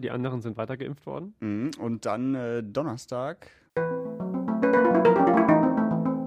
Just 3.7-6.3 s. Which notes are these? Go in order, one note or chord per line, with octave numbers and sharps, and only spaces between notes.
E3 B4
C4
A3
F#3
C4
A3
C#4 B4
A#3 B4
F4
F#3 E4
F3 A#4
C#4 G4
F4
A3 E4
E3 D#4
C4
A3
E3
C4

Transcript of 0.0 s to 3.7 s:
die anderen sind weiter geimpft worden. mhm. und dann äh, Donnerstag